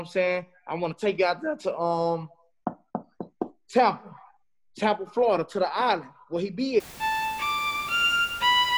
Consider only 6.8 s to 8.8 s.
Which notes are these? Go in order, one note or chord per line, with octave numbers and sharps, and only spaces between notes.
A5
D6
F6
B5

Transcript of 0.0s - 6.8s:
I'm saying? I want to take you out there to um Tampa, Tampa, Florida, to the island where he be